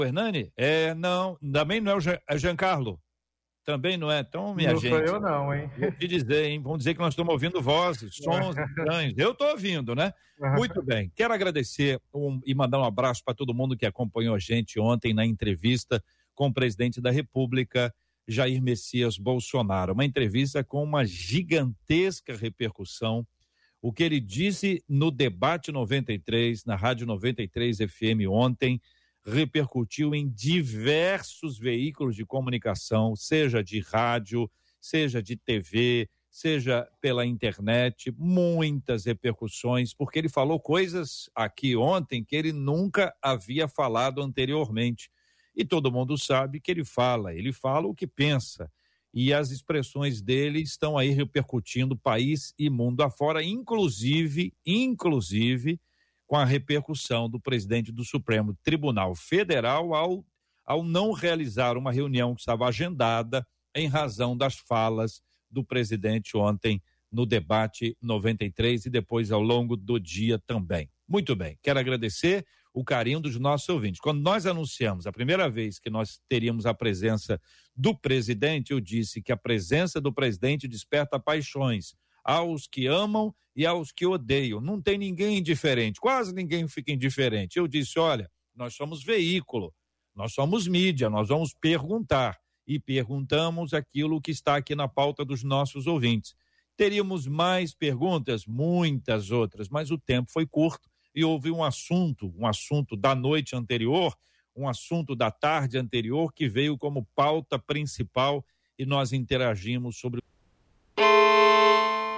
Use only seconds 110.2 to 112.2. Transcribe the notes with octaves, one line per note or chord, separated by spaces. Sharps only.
A3 G#4 C6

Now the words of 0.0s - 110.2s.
o Hernani? É, não, também não é o Jean, é Giancarlo. Também não é. Então, minha não gente. Não sou eu, não, hein? Vou te dizer, hein? Vamos dizer que nós estamos ouvindo vozes, sons estranhos. Eu estou ouvindo, né? Muito bem. Quero agradecer um, e mandar um abraço para todo mundo que acompanhou a gente ontem na entrevista com o presidente da República, Jair Messias Bolsonaro. Uma entrevista com uma gigantesca repercussão. O que ele disse no debate 93, na Rádio 93 FM ontem repercutiu em diversos veículos de comunicação, seja de rádio, seja de TV, seja pela internet, muitas repercussões, porque ele falou coisas aqui ontem que ele nunca havia falado anteriormente. E todo mundo sabe que ele fala, ele fala o que pensa. E as expressões dele estão aí repercutindo país e mundo afora, inclusive, inclusive, com a repercussão do presidente do Supremo Tribunal Federal ao, ao não realizar uma reunião que estava agendada em razão das falas do presidente ontem no debate 93 e depois ao longo do dia também. Muito bem, quero agradecer o carinho dos nossos ouvintes. Quando nós anunciamos a primeira vez que nós teríamos a presença do presidente, eu disse que a presença do presidente desperta paixões aos que amam e aos que odeiam. Não tem ninguém indiferente, quase ninguém fica indiferente. Eu disse: olha, nós somos veículo, nós somos mídia, nós vamos perguntar e perguntamos aquilo que está aqui na pauta dos nossos ouvintes. Teríamos mais perguntas, muitas outras, mas o tempo foi curto e houve um assunto, um assunto da noite anterior, um assunto da tarde anterior que veio como pauta principal e nós interagimos sobre